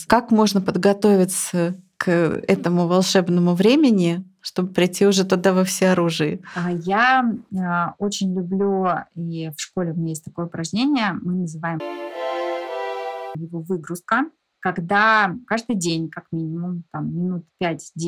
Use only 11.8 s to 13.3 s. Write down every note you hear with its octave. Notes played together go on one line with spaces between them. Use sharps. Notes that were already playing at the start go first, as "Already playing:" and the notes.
Already playing: D4 F4 A4
F4 A4 C5 E5 G5
G4 B4 E5 G5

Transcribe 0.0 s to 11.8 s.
Как можно подготовиться к этому волшебному времени, чтобы прийти уже туда во всеоружии? А я э, очень люблю, и в школе у меня есть такое упражнение, мы называем